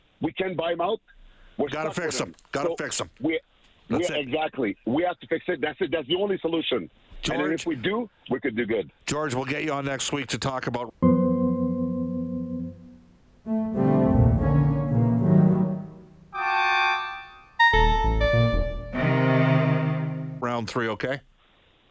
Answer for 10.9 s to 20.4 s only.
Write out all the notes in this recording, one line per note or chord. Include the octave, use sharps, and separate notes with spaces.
F#2 F3 B3 C5 C6
A3
B2 D3 F3 G3 A3 C4
F1 A#1 D#2 A#2
D3 A#3 C#4
A#2 C#3 E3 A#3
G#2 D#3 F#3 G3 A3
F4 F#4 G5 A5 D6 D#6
A#5
D#1 A4
A1
D5
A#2
E1
C3 D#3